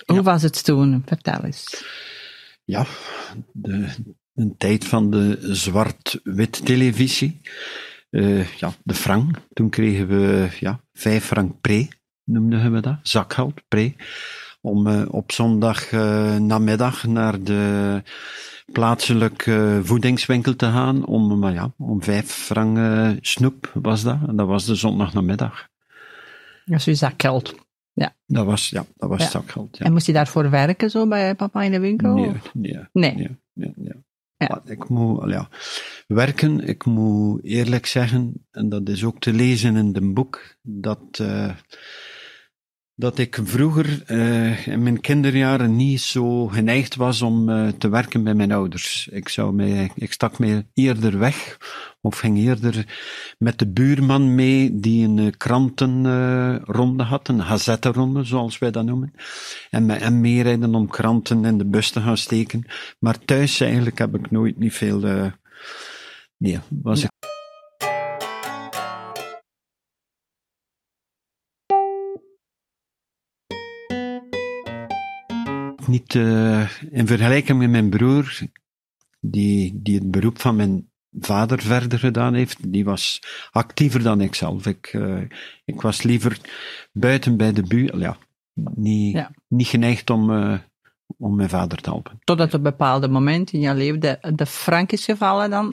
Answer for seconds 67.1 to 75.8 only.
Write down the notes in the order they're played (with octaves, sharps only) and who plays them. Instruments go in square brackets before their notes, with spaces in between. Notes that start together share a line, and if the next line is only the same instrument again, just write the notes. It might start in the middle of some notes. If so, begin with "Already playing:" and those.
[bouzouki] D#5
A#2 D3 G4 G#5
A3 G4 B4
A2 C#4
A2 F#3 F5
F4 E5
[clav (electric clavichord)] G4
[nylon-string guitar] A#4
B3
B4
A#2
G5
A#3
C#3